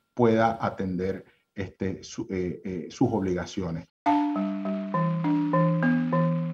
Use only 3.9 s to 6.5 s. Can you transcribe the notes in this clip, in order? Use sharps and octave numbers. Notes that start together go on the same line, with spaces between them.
D4 F5 A5
G3
G3
E3
D4
E3
B3
E3